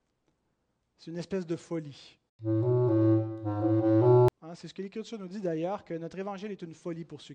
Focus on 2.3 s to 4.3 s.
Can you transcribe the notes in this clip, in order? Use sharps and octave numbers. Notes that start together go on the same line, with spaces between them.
A2
B2
A2
G#2
A2
A2
B2